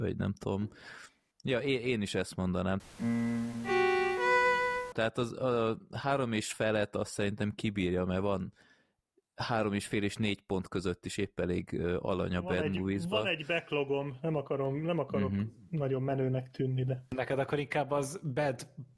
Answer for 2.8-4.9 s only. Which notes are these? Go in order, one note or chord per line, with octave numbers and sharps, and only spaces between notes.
A#2
F#4 G4
B4